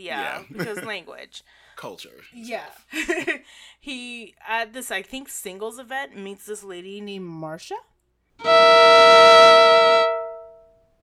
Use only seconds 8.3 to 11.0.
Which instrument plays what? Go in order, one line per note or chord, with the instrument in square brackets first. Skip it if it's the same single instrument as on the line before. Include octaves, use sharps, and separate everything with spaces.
[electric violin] A#4 E5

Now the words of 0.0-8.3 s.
Yeah, yeah. because language. culture. Yeah. he at this I think singles event meets this lady named Marcia